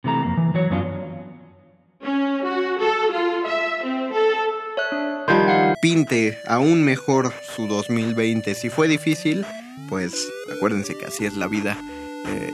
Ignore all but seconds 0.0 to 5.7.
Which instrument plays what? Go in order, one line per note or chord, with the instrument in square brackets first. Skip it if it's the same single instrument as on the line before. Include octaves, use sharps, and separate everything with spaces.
[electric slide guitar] C3 E3 A3 A#5
F2 G#2 A#3
E3
E3 F#3 C#5
F#2 B3 C#4 D4 F4
[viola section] C#4
F#4
A4
F4
E5
C4
A4
[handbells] C#5 E5 F#6
D4
[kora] D#3 F3 G3 [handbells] C6 G6 G#6
[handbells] F5 F#5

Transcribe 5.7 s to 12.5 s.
pinte aún mejor su 2020. Si fue difícil, pues acuérdense que así es la vida eh,